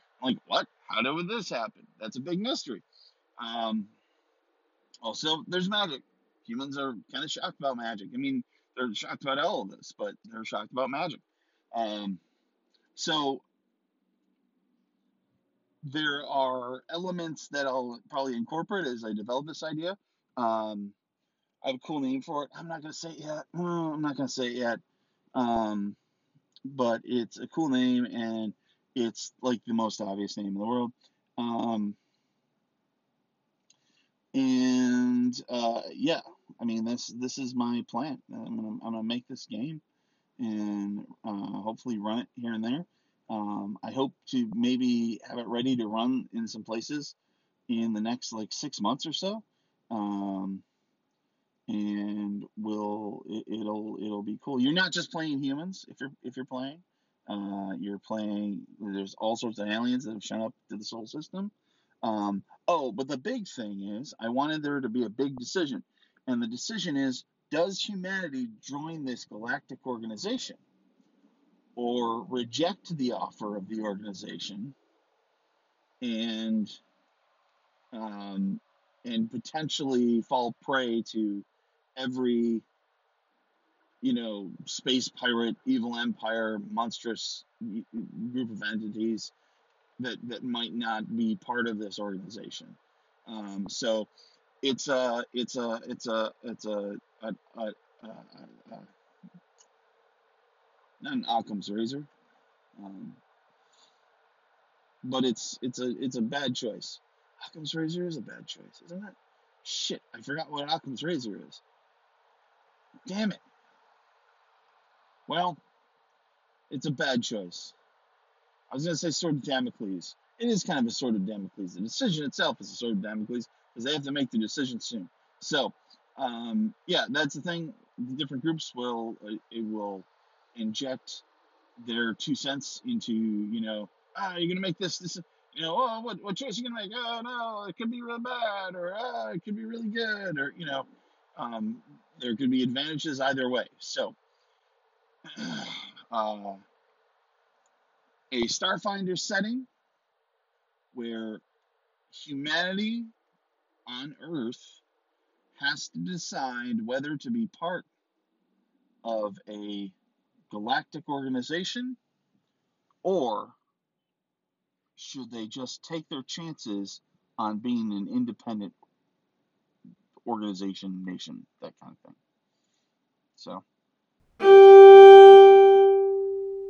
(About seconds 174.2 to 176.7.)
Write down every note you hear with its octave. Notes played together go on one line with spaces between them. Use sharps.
G4 G5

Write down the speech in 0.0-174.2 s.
I'm like, what? How did this happen? That's a big mystery. Um, also, there's magic. Humans are kind of shocked about magic. I mean, they're shocked about all of this, but they're shocked about magic. Um, so there are elements that I'll probably incorporate as I develop this idea. Um, I have a cool name for it. I'm not gonna say it yet. I'm not gonna say it yet. Um, but it's a cool name and it's like the most obvious name in the world. Um, and uh, yeah, I mean this this is my plan. I'm gonna, I'm gonna make this game and uh, hopefully run it here and there. Um, I hope to maybe have it ready to run in some places in the next like six months or so. Um, and will it, will it'll be cool. You're not just playing humans if you're if you're playing. Uh, you're playing. There's all sorts of aliens that have shown up to the solar system. Um, oh, but the big thing is, I wanted there to be a big decision, and the decision is: Does humanity join this galactic organization, or reject the offer of the organization, and um, and potentially fall prey to every you know space pirate evil empire monstrous group of entities that that might not be part of this organization um, so it's a it's a it's a it's a, a, a, a, not an Occam's razor, um, but it's it's a it's a bad choice. Occam's razor is a bad choice, isn't it? Shit, I forgot what Occam's razor is. Damn it. Well, it's a bad choice. I was going to say sword of Damocles. It is kind of a sword of Damocles. The decision itself is a sword of Damocles because they have to make the decision soon. So, um, yeah, that's the thing. The different groups will uh, it will inject their two cents into you know ah you're gonna make this this you know oh what what choice are you gonna make oh no it could be real bad or ah it could be really good or you know um, there could be advantages either way. So, uh, a Starfinder setting where humanity on Earth has to decide whether to be part of a galactic organization or should they just take their chances on being an independent organization, nation, that kind of thing. So,